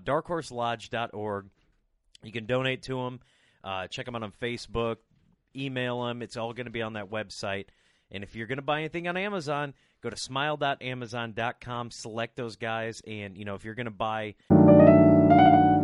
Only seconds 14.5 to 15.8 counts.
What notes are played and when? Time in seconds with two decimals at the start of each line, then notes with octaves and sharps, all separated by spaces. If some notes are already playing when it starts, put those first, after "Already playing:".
Already playing: G2 D#3 F#3 A3 D4
14.68 D5
14.79 D#5
14.87 E5
15.30 F5
15.38 F#5
15.45 F5
15.53 F#5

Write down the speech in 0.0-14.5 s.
DarkhorseLodge.org. You can donate to them. Uh, check them out on Facebook. Email them. It's all going to be on that website. And if you're going to buy anything on Amazon, go to smile.amazon.com, select those guys, and you know if you're going to buy